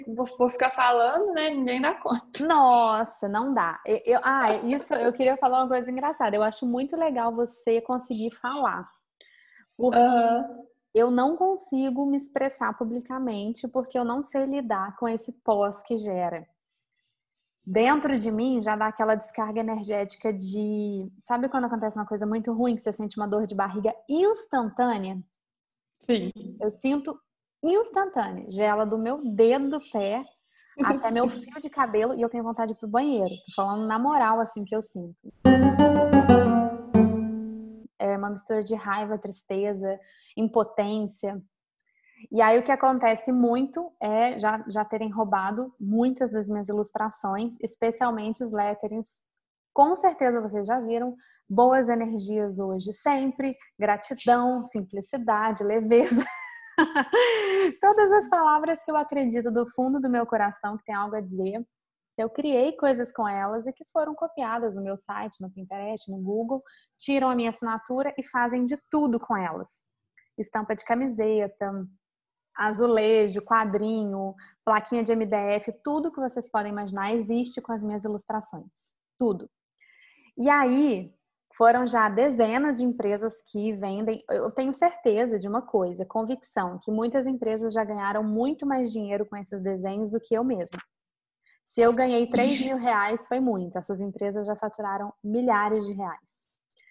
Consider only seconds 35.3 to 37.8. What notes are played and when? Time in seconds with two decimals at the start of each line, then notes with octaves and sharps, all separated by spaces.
35.45 C4
35.62 C#4
35.79 D4
35.95 D4
36.13 C#4
36.29 B3
36.45 A#3
36.94 A3